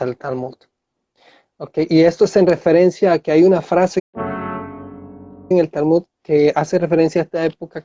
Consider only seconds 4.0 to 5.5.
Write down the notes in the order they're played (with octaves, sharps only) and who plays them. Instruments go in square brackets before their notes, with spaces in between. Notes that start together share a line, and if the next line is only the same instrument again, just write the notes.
[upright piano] G1 F#2 C#3 [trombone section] F#3 A3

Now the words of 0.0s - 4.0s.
el Talmud. Okay, y esto es en referencia a que hay una frase